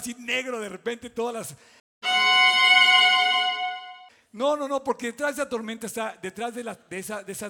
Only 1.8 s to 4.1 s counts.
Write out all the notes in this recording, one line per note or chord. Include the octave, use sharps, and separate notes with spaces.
F#5 C6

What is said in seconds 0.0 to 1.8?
Así negro de repente todas las...